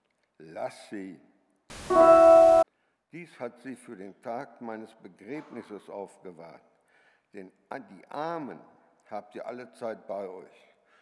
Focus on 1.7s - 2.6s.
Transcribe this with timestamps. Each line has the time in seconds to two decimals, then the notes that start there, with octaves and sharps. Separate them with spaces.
1.90 F#4
1.95 E4
2.00 E5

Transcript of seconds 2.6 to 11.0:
Dies hat sie für den Tag meines Begräbnisses aufgewahrt. Denn die Armen habt ihr alle Zeit bei euch,